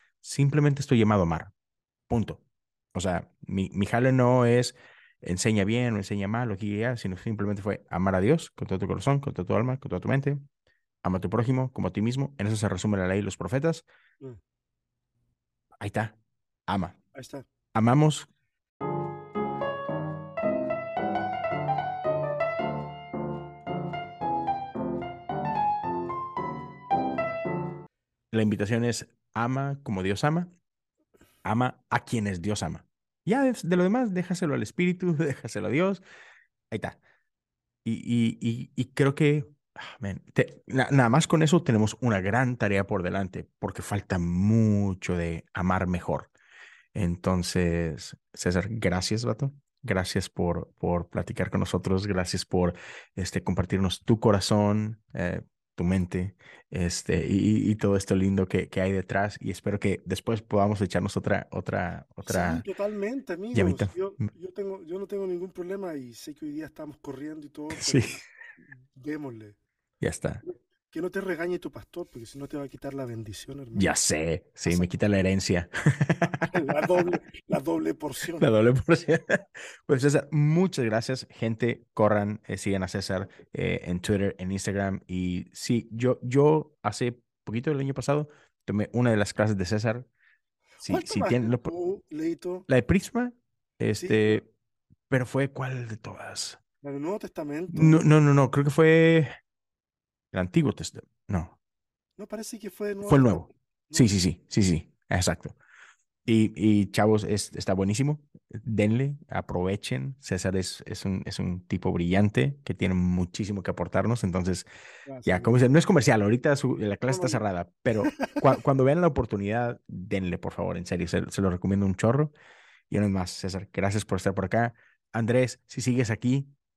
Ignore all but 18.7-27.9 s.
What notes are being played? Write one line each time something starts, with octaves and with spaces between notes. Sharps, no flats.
G2 D3 F3 G#4
C#2 C#3 F#3 G#4
C#5
G2 D#3 G3 C#5
E5
C#2 C3 E3 D#5
E5
G#2 E3 G3 F#5
F#5
F5
E5
F#2 D3 F#3 F5
G5
F#5
F#2 D3 F#3 D#5
D5
E5
D2 D3 F#3 F5
D2 D3 F3
F2 D3 F#3 F5
F5
E2 C#3 E3 G#5
G5
D2 C3 F3
F5
D#2 D3 G3 F#5
A5
G#5
F2 C3 F3 A5
C6
D#2 C#3 F#3 B5
E2 C3 E3 G3 G5
E5
F2 D3 F#3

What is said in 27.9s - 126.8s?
La invitación es ama como Dios ama. Ama a quienes Dios ama. Ya de, lo demás, déjaselo al Espíritu, déjaselo a Dios. Ahí está. Y, y, y, y creo que Ah, nada más con eso tenemos una gran tarea por delante, porque falta mucho de amar mejor. Entonces, César, gracias, vato. Gracias por, por platicar con nosotros. Gracias por este, compartirnos tu corazón, eh, tu mente, este, y, todo esto lindo que, que, hay detrás. Y espero que después podamos echarnos otra, otra, otra. Sí, totalmente, amigos. Yo, mm. yo, tengo, yo no tengo ningún problema y sé que hoy día estamos corriendo y todo. sí. Démosle. Ya está. Que no te regañe tu pastor, porque si no te va a quitar la bendición, hermano. Ya sé, sí, me quita la herencia. La doble, la doble porción. La doble porción. Pues César, muchas gracias. Gente, corran, eh, sigan a César eh, en Twitter, en Instagram. Y sí, yo, yo hace poquito el año pasado tomé una de las clases de César. Sí, sí tiene, La de Prisma, este, pero fue cuál de todas. La del Nuevo Testamento. No, no, no, no, creo que fue el Antiguo Testamento. No. No parece que fue nuevo. Fue el nuevo. Sí, sí, sí, sí, sí, exacto. Y, y chavos, es, está buenísimo. Denle, aprovechen. César es, es, un, es un tipo brillante que tiene muchísimo que aportarnos. Entonces, ya, como dicen, no es comercial. Ahorita la clase está cerrada, pero cuando vean la oportunidad, denle, por favor, en serio. Se, se lo recomiendo un chorro. Y una vez más, César, gracias por estar por acá. Andrés, si sigues aquí,